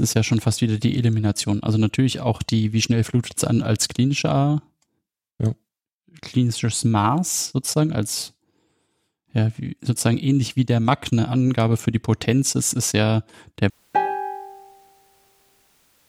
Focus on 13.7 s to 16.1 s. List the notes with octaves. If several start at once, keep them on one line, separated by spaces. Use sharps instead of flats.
G4 G#5